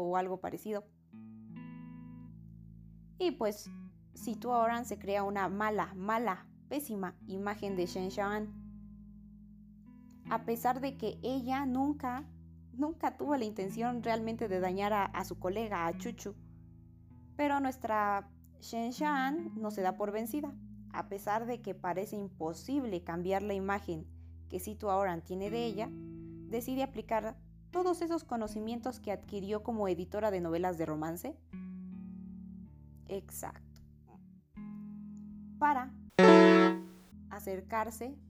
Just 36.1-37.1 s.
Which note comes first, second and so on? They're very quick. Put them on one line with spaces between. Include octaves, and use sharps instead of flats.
F#3 A4 E4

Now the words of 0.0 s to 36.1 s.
o algo parecido. Y pues si tú ahora se crea una mala, mala, pésima imagen de Shen Xian. A pesar de que ella nunca, nunca tuvo la intención realmente de dañar a, a su colega, a Chuchu. Pero nuestra Shen Xian no se da por vencida. A pesar de que parece imposible cambiar la imagen que Situ Oran tiene de ella, decide aplicar todos esos conocimientos que adquirió como editora de novelas de romance. Exacto para